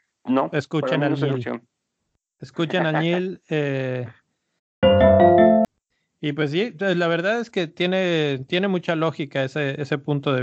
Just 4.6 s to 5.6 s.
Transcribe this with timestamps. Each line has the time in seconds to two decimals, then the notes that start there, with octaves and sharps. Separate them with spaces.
4.83 G2 C5
5.01 G2 E5
5.20 F3 F5
5.38 A3 E5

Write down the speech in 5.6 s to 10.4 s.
y pues sí, la verdad es que tiene, tiene mucha lógica ese, ese punto de